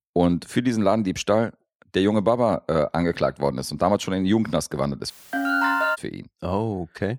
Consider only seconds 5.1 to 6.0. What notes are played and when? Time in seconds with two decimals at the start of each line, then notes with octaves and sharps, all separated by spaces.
5.33 C#4 F5 G6
5.45 F6 F#6
5.61 A#5 C6 F6 A6
5.81 D#5 F6